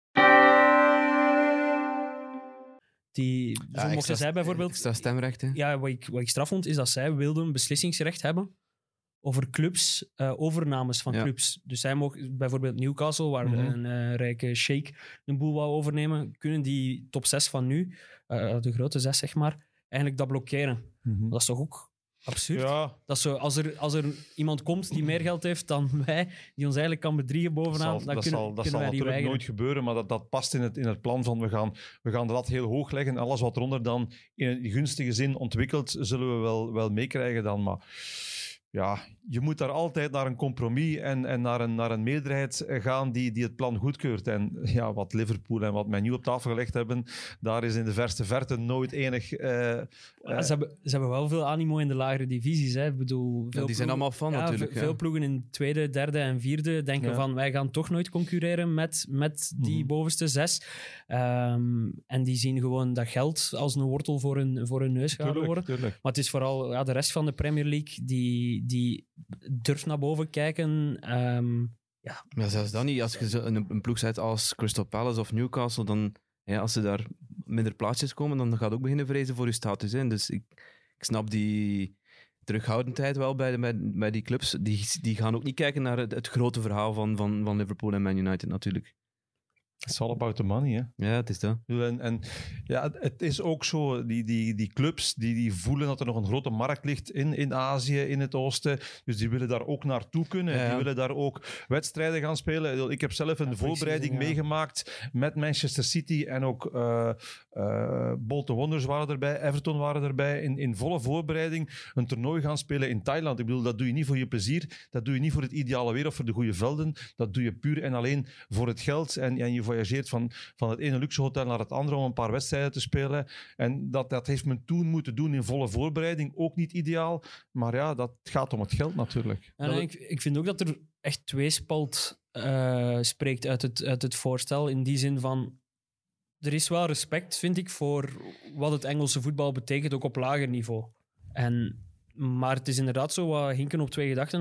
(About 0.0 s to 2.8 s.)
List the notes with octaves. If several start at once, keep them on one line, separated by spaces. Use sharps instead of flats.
C4 D4 G4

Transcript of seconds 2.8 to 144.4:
Die, Ja, mochten zij bijvoorbeeld... Extra stemrecht, hè. Ja, wat ik, wat ik straf vond, is dat zij wilden beslissingsrecht hebben over clubs, eh, overnames van Ja. clubs. Dus zij mogen bijvoorbeeld Newcastle, waar Mhm. een eh, rijke sheik een boel wou overnemen, kunnen die top 6 van nu, eh, de grote 6 zeg maar, eigenlijk dat blokkeren. Dat is toch ook absurd? Ja, Dat zo, als, er, als er iemand komt die meer geld heeft dan wij, die ons eigenlijk kan bedriegen Dat bovenaan, zal, dan dat kunnen, zal, dat kunnen zal wij die natuurlijk weigeren. nooit gebeuren, maar dat, dat past in het, in het plan van we gaan, we gaan de lat heel hoog leggen. Alles wat eronder dan in een gunstige zin ontwikkelt, zullen we wel, wel meekrijgen dan. Maar ja, je moet daar altijd naar een compromis en, en naar, een, naar een meerderheid gaan die, die het plan goedkeurt. En ja, wat Liverpool en wat mij nu op tafel gelegd hebben, daar is in de verste verte nooit enig... eh, Ja, ze, hebben, ze hebben wel veel animo in de lagere divisies. Hè. Ik bedoel, veel die zijn allemaal fan ja, natuurlijk, ja. Veel ploegen in tweede, derde en vierde denken Ja. van wij gaan toch nooit concurreren met, met die Mhm. bovenste zes. Ehm, en die zien gewoon dat geld als een wortel voor hun, voor hun neus gehouden tuurlijk, worden. tuurlijk. Maar het is vooral ja, de rest van de Premier League die, die durft naar boven kijken. Ehm, Maar zelfs dan niet. Als je een, ploeg zet als Crystal Palace of Newcastle, dan, ja, als ze daar minder plaatsjes komen, dan gaat ook beginnen vrezen voor je status. Hè. Dus ik, ik snap die terughoudendheid wel bij, de, bij, bij die clubs. Die, die gaan ook niet kijken naar het, het grote verhaal van, van, van Liverpool en Man United natuurlijk. It's all about the money, hè. Ja, het is dat. En, en ja, het, is ook zo, die, die, die clubs die, die voelen dat er nog een grote markt ligt in, in Azië, in het oosten. Dus die willen daar ook naartoe kunnen. Ja, ja. Die willen daar ook wedstrijden gaan spelen. Ik heb zelf een Ja, voorbereiding meegemaakt met Manchester City en ook eh eh, Bolton Wanderers waren erbij, Everton waren erbij. In, in volle voorbereiding een toernooi gaan spelen in Thailand. Ik bedoel, dat doe je niet voor je plezier. Dat doe je niet voor het ideale weer of voor de goede velden. Dat doe je puur en alleen voor het geld. En, en je voyageert van, van het ene luxe hotel naar het andere om een paar wedstrijden te spelen. En dat, dat heeft men toen moeten doen in volle voorbereiding. Ook niet ideaal. Maar ja, dat gaat om het geld natuurlijk. Nee, ik, ik vind ook dat er echt tweespalt eh spreekt uit het, uit het voorstel. In die zin van. Er is wel respect, vind ik, voor wat het Engelse voetbal betekent, ook op lager niveau. En, maar het is inderdaad zo wat hinken op twee gedachten.